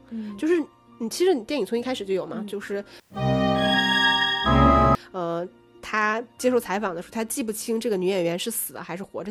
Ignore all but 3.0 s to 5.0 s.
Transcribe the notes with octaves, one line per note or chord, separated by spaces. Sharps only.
C2 G4 D#5
A#5 G#6
C#2 A#2 C#3 C4 E4 G#4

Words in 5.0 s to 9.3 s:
呃，他接受采访的时候，他记不清这个女演员是死了还是活着。